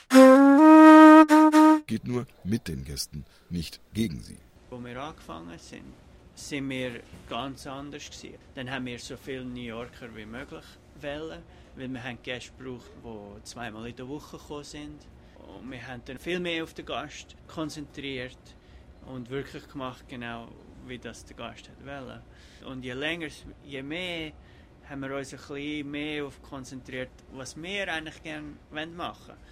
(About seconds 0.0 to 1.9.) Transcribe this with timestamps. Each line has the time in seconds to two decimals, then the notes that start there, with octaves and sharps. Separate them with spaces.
0.12 C4
0.36 C#4
0.58 D#4
1.29 D#4
1.52 D#4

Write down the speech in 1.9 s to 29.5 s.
geht nur mit den Gästen, nicht gegen sie. Wo wir angefangen sind, sind wir ganz anders gewesen. Dann haben wir so viele New Yorker wie möglich wählen, weil wir haben Gäste gebraucht, die zweimal in der Woche gekommen sind. Und wir haben dann viel mehr auf den Gast konzentriert und wirklich gemacht, genau wie das der Gast hat wollen. Und je länger, je mehr haben wir uns ein bisschen mehr auf konzentriert, was wir eigentlich gerne machen wollen.